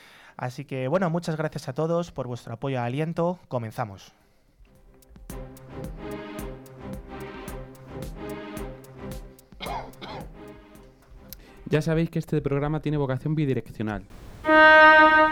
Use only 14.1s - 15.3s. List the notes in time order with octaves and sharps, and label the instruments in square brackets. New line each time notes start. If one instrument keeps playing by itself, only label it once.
[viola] D#4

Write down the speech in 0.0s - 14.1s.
Así que bueno, muchas gracias a todos por vuestro apoyo y aliento. Comenzamos. Ya sabéis que este programa tiene vocación bidireccional.